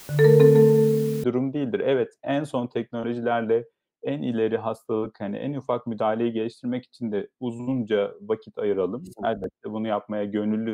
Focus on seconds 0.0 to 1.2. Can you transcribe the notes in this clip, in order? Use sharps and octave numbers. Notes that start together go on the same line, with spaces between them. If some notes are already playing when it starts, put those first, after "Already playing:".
D3
A4
A3 A#4
C4 A4
A3 A4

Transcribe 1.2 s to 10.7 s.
durum değildir. Evet, en son teknolojilerle en ileri hastalık hani en ufak müdahaleyi geliştirmek için de uzunca vakit ayıralım. Elbette bunu yapmaya gönüllü